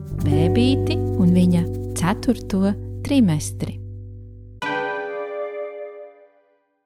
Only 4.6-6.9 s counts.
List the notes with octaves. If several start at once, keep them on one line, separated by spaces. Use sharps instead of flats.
D4 G#4 B4 D5 F5 G5 B5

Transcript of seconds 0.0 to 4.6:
bēbīti un viņa ceturto trimestri.